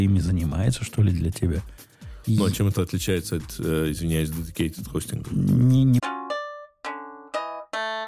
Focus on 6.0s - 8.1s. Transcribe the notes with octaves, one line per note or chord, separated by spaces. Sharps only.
F#3 C#4 F4
D5
D3 C#4
E3 D#5
A3